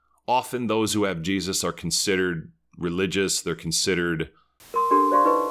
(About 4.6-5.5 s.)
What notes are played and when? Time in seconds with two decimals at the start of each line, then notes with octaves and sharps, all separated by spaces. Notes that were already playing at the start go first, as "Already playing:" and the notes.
4.74 A#4 C6 D#6
4.91 C#4 D4 G4 A4 A#4 C6
5.11 C5 D5 F5 C6 C#6
5.24 D#4 E4 B4 D#5 C#6